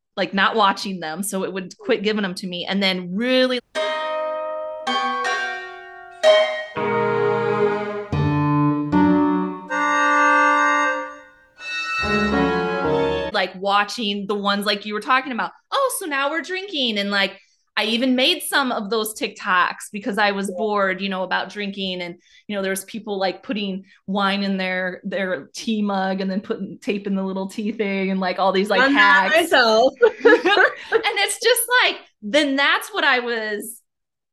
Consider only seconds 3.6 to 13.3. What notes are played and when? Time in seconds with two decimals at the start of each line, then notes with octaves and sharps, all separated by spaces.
3.75 C4 D#4 D#5
4.87 B3 G5 C#6
5.24 F#4 F5 G5
6.23 D#5 F#5 A#5 C6
6.77 B2 D#3 G#3 A#4
8.12 D3
8.92 F#3 D4
9.70 D4 C5 A#5
11.60 E6 F#6 A#6
12.00 D2 G#3
12.32 F3 F#3 C#4 A4 C#5 F#5 G#5 B5
12.84 D2 D#4 A#4 C#5 D#5 A5